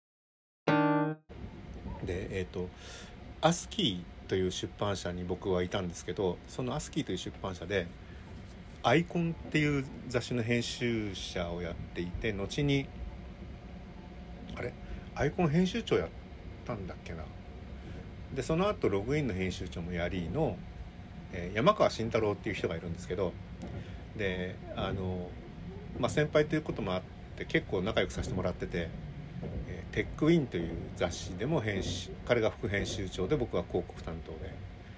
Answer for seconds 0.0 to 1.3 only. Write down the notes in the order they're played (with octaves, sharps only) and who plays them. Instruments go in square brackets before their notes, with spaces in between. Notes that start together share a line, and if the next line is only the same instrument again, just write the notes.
[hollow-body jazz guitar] D#3 [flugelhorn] D4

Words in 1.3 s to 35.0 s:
でえっ、ー、とアスキーという出版社に僕はいたんですけどそのアスキーという出版社でアイコンっていう雑誌の編集者をやっていて後にあれ？アイコン編集長やったんだっけな？でその後ログインの編集長もやりの、えー、山川慎太郎っていう人がいるんですけどであの、まあ、先輩ということもあって結構仲良くさせてもらっててえー、テックウィンという雑誌でも編集彼が副編集長で僕は広告担当で